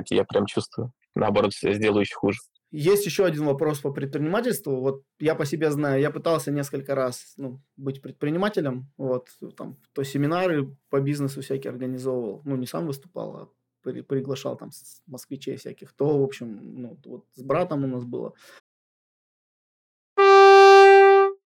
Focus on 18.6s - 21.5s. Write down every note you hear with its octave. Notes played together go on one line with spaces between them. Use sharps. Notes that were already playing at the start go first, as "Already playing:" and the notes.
G4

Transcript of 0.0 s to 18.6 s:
это я прям чувствую. Наоборот, сделаю еще хуже. Есть еще один вопрос по предпринимательству. Вот я по себе знаю, я пытался несколько раз ну, быть предпринимателем. Вот там то семинары по бизнесу всякие организовывал. Ну, не сам выступал, а при, приглашал там москвичей всяких. То, в общем, ну, вот с братом у нас было